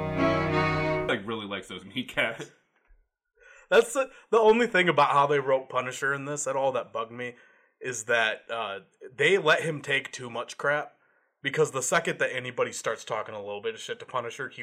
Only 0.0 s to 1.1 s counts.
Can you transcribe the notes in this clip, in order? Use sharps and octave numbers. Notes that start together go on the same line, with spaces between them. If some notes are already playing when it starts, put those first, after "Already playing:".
Already playing: F#2 D#3
C#4 E4
D#4 F#4